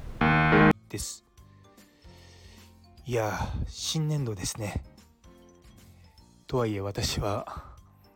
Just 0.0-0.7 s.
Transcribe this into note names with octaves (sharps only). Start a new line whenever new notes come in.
D#2
D#3 G#3